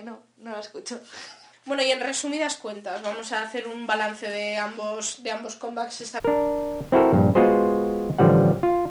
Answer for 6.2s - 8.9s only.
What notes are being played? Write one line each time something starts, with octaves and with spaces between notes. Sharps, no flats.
D4 A#4
C4 E4 F#4 A4 A#4
A#1 G2
G#3 B3 F4 F#4 G#4 C5
A1 D3 F3 G3 F#5
F4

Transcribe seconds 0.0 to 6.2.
no, no la escucho. Bueno, y en resumidas cuentas, vamos a hacer un balance de ambos, de ambos comebacks esta